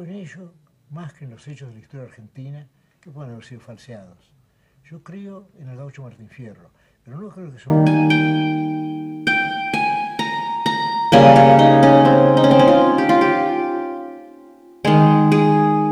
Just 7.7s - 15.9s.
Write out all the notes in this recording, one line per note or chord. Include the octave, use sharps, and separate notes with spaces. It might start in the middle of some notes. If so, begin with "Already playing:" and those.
Already playing: D#3 G3 A#3
G#5
G5
G5
G#5
A#5
A#5
C#3 G3 A#3 G#5
C#5
D#4
C#4
C4
D#4
C#4
C4
C#4
F4
G4
F4
G4
D#3 G#3 G#4
G#4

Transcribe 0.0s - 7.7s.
en ello más que en los hechos de la historia argentina que pueden haber sido falseados. Yo creo en el gaucho Martín Fierro, pero no creo que sea